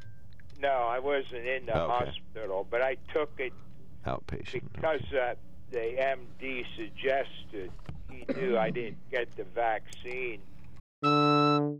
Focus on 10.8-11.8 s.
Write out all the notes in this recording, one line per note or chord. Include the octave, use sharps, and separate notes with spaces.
D3 E6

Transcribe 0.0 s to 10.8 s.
No, I wasn't in the Okay. hospital, but I took it Outpatient. because uh, the MD suggested he knew I didn't get the vaccine